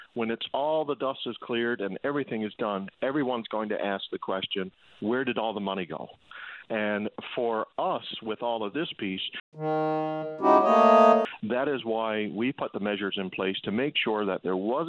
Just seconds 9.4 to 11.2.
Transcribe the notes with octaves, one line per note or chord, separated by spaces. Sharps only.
D#3
G#3 C#4 D#4 E4 F#4 G4
A3 A#3 C#5 D#5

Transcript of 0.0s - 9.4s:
when it's all the dust is cleared and everything is done, everyone's going to ask the question, where did all the money go? And for us, with all of this piece,